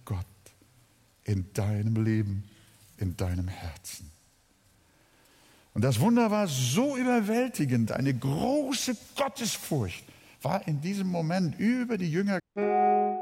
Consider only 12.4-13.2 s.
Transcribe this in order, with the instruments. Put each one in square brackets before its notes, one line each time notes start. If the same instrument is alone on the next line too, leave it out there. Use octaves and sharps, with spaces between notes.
[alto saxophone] G#3 [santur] F#4 G4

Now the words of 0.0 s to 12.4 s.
Gott in deinem Leben, in deinem Herzen. Und das Wunder war so überwältigend, eine große Gottesfurcht war in diesem Moment über die Jünger